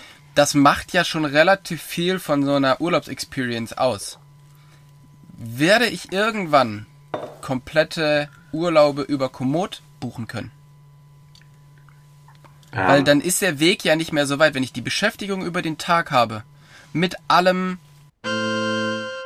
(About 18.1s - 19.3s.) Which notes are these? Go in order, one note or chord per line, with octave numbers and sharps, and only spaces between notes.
A2 C5 F6 G6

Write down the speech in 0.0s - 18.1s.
Das macht ja schon relativ viel von so einer Urlaubsexperience aus. Werde ich irgendwann komplette Urlaube über Komoot buchen können? Ja. Weil dann ist der Weg ja nicht mehr so weit. Wenn ich die Beschäftigung über den Tag habe, mit allem,